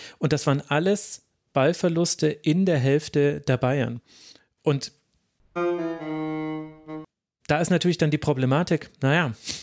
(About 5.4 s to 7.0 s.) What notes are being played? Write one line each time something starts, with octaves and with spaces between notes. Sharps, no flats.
F3
E3
D#3
D#3